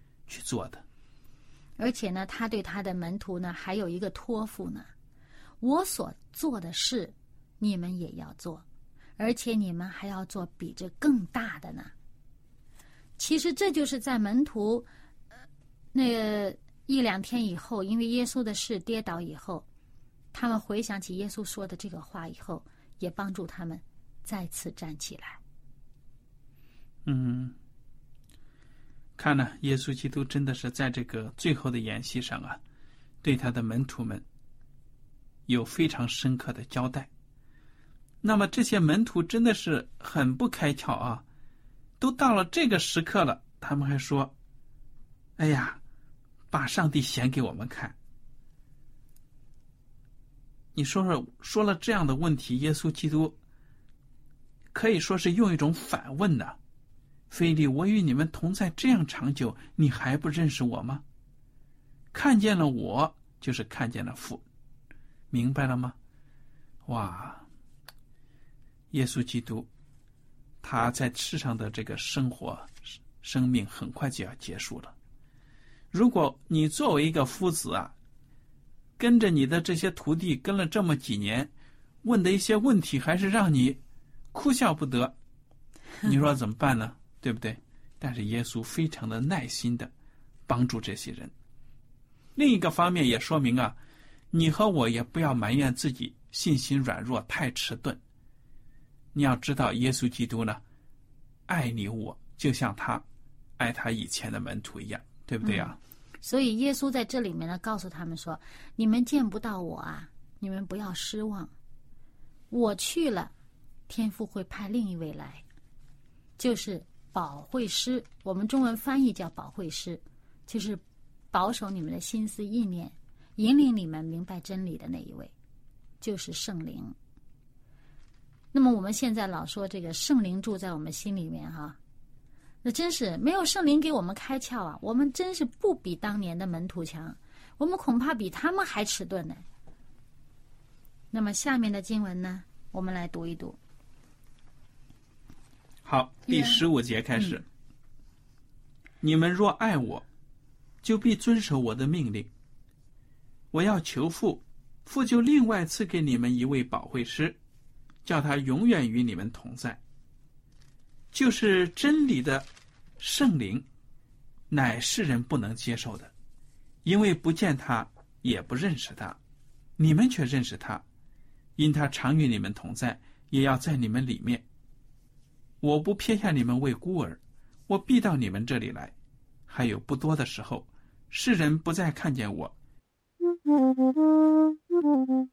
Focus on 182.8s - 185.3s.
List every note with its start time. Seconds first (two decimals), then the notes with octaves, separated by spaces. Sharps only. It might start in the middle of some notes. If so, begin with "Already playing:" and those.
183.21 F4
183.46 D4
183.58 C4
183.77 C4
183.95 D#4
184.70 F4
184.83 D4
184.95 C4
185.07 C4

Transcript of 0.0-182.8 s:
去做的。而且呢，他对他的门徒呢，还有一个托付呢。我所做的事，你们也要做，而且你们还要做比这更大的呢。其实这就是在门徒呃那个一两天以后，因为耶稣的事跌倒以后，他们回想起耶稣说的这个话以后，也帮助他们再次站起来。嗯，看呢，耶稣基督真的是在这个最后的演戏上啊，对他的门徒们有非常深刻的交代。那么这些门徒真的是很不开窍啊，都到了这个时刻了，他们还说：“哎呀，把上帝显给我们看。”你说说，说了这样的问题，耶稣基督可以说是用一种反问呢。菲利，我与你们同在这样长久，你还不认识我吗？看见了我，就是看见了父，明白了吗？哇！耶稣基督，他在世上的这个生活、生命很快就要结束了。如果你作为一个夫子啊，跟着你的这些徒弟跟了这么几年，问的一些问题还是让你哭笑不得，你说怎么办呢？对不对？但是耶稣非常的耐心的帮助这些人。另一个方面也说明啊，你和我也不要埋怨自己信心软弱、太迟钝。你要知道，耶稣基督呢，爱你我，就像他爱他以前的门徒一样，对不对啊？所以耶稣在这里面呢，告诉他们说：“你们见不到我啊，你们不要失望。我去了，天父会派另一位来，就是。”保惠师，我们中文翻译叫保惠师，就是保守你们的心思意念，引领你们明白真理的那一位，就是圣灵。那么我们现在老说这个圣灵住在我们心里面哈，那真是没有圣灵给我们开窍啊，我们真是不比当年的门徒强，我们恐怕比他们还迟钝呢。那么下面的经文呢，我们来读一读。好，第十五节开始。你们若爱我，就必遵守我的命令。我要求父，父就另外赐给你们一位保惠师，叫他永远与你们同在。就是真理的圣灵，乃世人不能接受的，因为不见他，也不认识他。你们却认识他，因他常与你们同在，也要在你们里面。我不撇下你们为孤儿，我必到你们这里来。还有不多的时候，世人不再看见我，